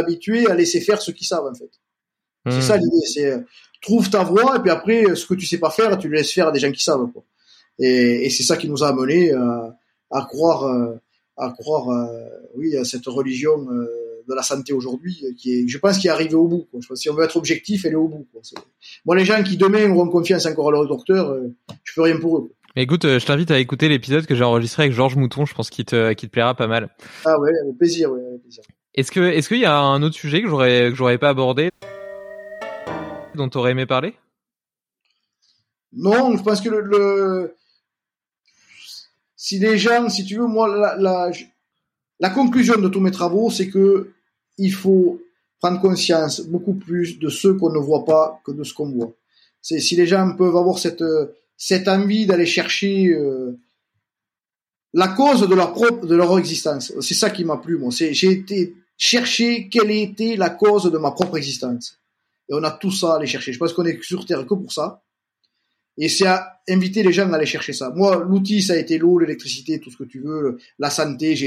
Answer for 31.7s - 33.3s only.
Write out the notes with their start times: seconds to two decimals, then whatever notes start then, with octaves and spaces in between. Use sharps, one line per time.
31.82 G3 D#5
32.61 C#4 A4 E5
32.87 E2 A2 D#3 C4 D4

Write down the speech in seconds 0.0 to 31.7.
habitués à laisser faire ceux qui savent en fait. C'est mmh. ça l'idée, c'est trouve ta voie et puis après ce que tu sais pas faire, tu le laisses faire à des gens qui savent quoi. Et, et c'est ça qui nous a amené à, à croire à croire oui à cette religion de la santé aujourd'hui, euh, qui est, je pense, qui est arrivé au bout. Quoi. Je pense, si on veut être objectif, elle est au bout. Quoi. Moi, les gens qui demain auront confiance encore à leur docteur, euh, je fais rien pour eux. Mais écoute, euh, je t'invite à écouter l'épisode que j'ai enregistré avec Georges Mouton. Je pense qu'il te, qu'il te plaira pas mal. Ah ouais, avec plaisir, ouais, avec plaisir. Est-ce que, est-ce qu'il y a un autre sujet que j'aurais, que j'aurais pas abordé,